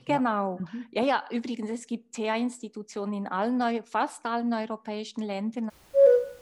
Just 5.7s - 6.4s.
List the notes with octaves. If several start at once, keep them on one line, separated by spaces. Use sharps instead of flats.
C#5
B4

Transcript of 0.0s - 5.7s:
Genau. Mhm. Ja, ja, übrigens, es gibt TH-Institutionen in allen, fast allen europäischen Ländern.